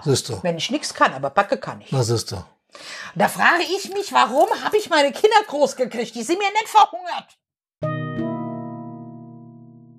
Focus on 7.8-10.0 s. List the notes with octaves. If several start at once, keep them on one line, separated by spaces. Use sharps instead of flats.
B2 D#3 D#5
A#3 E4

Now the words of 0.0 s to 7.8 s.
Siehst du. Wenn ich nichts kann, aber backe kann ich. Na, siehst du. Da frage ich mich, warum habe ich meine Kinder groß gekriegt? Die sind mir nicht verhungert.